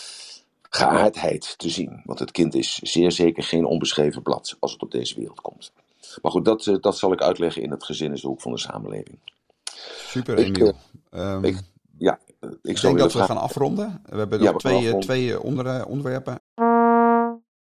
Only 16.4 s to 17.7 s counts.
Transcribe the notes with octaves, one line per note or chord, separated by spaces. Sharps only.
A#3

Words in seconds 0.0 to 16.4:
geaardheid te zien. Want het kind is zeer zeker geen onbeschreven blad als het op deze wereld komt. Maar goed, dat, dat zal ik uitleggen in het gezin is de hoek van de samenleving. Super, Ik, Emiel. eh, Ehm, ik- ja, ik ik denk dat we vragen- gaan afronden. We hebben Ja, nog we gaan twee, twee onder, onderwerpen.